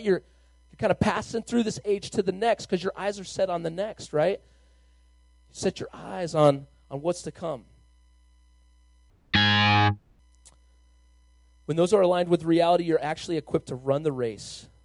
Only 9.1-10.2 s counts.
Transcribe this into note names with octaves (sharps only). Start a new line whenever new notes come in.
G#2 G#5